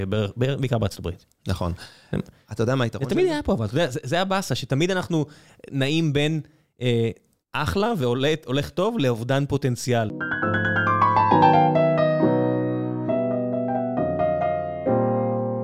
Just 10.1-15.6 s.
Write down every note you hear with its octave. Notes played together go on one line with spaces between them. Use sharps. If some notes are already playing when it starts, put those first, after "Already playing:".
Already playing: D3 F#3 B3 D#4
F6 G6
F#6 G#6
G#2 F3 A3 E6 F#6
F#6 G#6
F#6 G#6
F6 G6
C6 D6
B5 C#6
A5 B5
D#3 F#3 B3 G#5 A#5
G5 A5
F5 G5
E5
D#5
B2 F#3 B3 D#4
B2 G3 B3 E5
D#5
E5
G5
E5 F#5
F2 D3 F#3 D#5 F5
D#5 F5
D#5 F5
A#2 G3 C4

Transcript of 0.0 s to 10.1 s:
בעיקר בארצות הברית. נכון. אתה יודע מה היתרון? זה תמיד היה פה, אבל אתה יודע, זה הבאסה, שתמיד אנחנו נעים בין אה, אחלה והולך טוב לאובדן פוטנציאל.